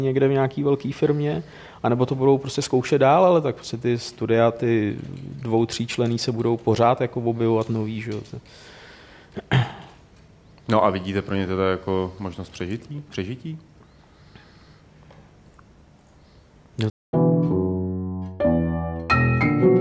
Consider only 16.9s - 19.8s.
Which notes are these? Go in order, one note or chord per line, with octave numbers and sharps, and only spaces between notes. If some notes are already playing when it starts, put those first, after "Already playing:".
B2 D3 E3
F#2
E2 D5
E1 E6 A#6 D#7
A#2 D3 C7 C#7
B2 F3 F#3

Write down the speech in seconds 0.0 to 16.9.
někde v nějaké velké firmě, anebo to budou prostě zkoušet dál, ale tak prostě ty studia, ty dvou, tří člení se budou pořád jako objevovat nový, že jo. No a vidíte pro ně teda jako možnost přežití? přežití? No